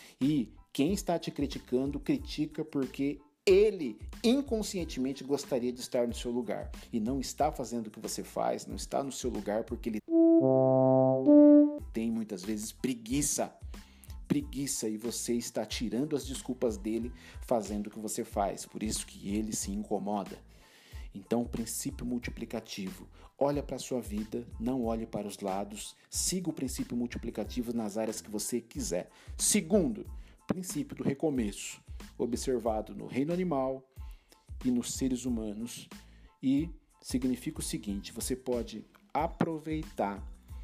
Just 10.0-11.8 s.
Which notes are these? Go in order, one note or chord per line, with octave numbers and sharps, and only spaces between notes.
E4
C3
D4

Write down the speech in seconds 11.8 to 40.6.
tem muitas vezes preguiça preguiça e você está tirando as desculpas dele fazendo o que você faz. Por isso que ele se incomoda. Então, o princípio multiplicativo. Olha para a sua vida, não olhe para os lados, siga o princípio multiplicativo nas áreas que você quiser. Segundo, princípio do recomeço, observado no reino animal e nos seres humanos. E significa o seguinte: você pode aproveitar